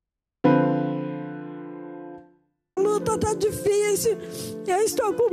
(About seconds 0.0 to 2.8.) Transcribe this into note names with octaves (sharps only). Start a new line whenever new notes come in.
D3 F3 C4 B4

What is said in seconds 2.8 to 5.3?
luta está difícil, eu estou com